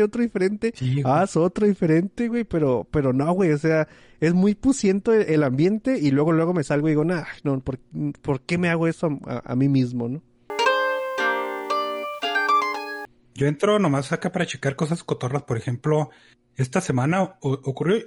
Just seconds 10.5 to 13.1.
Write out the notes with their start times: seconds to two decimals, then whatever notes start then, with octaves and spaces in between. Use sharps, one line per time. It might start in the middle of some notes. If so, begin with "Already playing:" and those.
Already playing: D4 G#4
10.59 A#4
10.66 C5
11.18 A#3 D4 G4
11.70 D5
12.22 D4 G#4 F5
12.35 G5
12.49 D6
12.62 C6
12.74 G#5